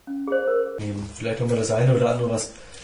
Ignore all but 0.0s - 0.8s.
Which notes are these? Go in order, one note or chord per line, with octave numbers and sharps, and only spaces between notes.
C#4
G#4 C5
A#4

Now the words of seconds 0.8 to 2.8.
nehmen. Vielleicht haben wir das eine oder andere, was